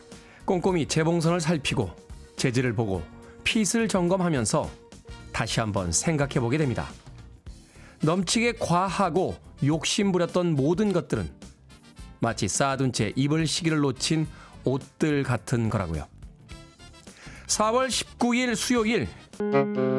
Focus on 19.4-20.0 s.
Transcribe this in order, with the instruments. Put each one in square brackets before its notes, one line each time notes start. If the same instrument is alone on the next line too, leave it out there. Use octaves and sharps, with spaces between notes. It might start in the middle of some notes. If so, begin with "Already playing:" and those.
Already playing: [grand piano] G#3
[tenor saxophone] C#3
C3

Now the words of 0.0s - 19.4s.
꼼꼼히 재봉선을 살피고 재질을 보고 핏을 점검하면서 다시 한번 생각해 보게 됩니다. 넘치게 과하고 욕심부렸던 모든 것들은 마치 쌓아둔 채 입을 시기를 놓친 옷들 같은 거라고요. 4월 19일 수요일